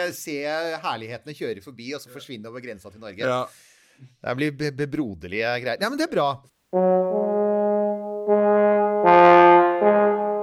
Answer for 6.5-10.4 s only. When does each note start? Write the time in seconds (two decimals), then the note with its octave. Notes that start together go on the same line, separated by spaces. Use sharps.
6.73 F#3
7.12 G#3
8.28 G#3
9.05 F3
9.82 G#3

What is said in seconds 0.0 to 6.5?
se herlighetene kjøre forbi, og så forsvinne over grensa til Norge. Ja. Det blir be bebroderlige greier. Ja, men det er bra.